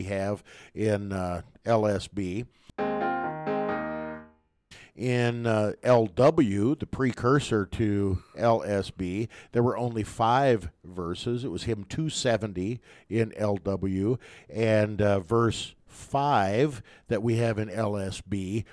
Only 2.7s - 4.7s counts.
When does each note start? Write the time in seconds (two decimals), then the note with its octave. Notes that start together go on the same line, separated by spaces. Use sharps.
2.78 D#2 G#3 C4
3.01 C4 F4
3.23 D#3
3.47 G#3 C4
3.69 D#2 A#3 D#4